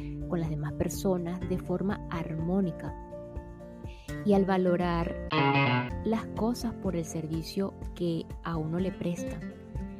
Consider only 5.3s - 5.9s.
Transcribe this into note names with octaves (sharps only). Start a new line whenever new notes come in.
D#3
C#3
C#3
B2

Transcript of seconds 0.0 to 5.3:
con las demás personas de forma armónica y al valorar